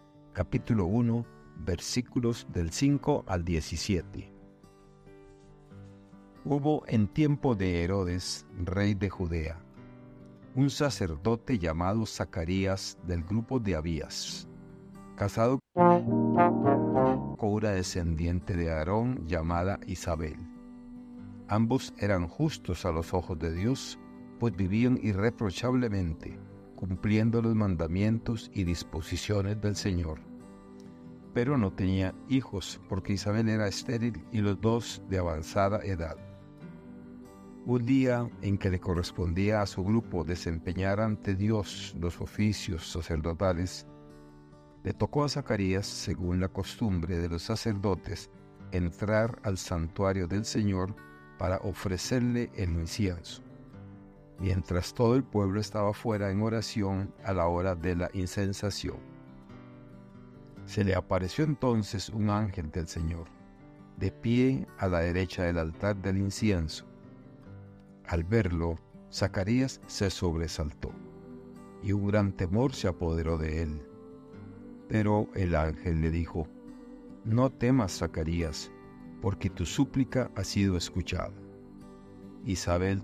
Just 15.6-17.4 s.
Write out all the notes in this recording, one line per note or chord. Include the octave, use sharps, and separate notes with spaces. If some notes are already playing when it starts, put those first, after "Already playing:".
A#1 F3
A#2 G3 A#3 D#4
A#1 F3
A#2 C#3 G3 A#3 D#4
C#2 C3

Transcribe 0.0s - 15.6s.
capítulo 1, versículos del 5 al 17. Hubo en tiempo de Herodes, rey de Judea, un sacerdote llamado Zacarías del grupo de Abías casado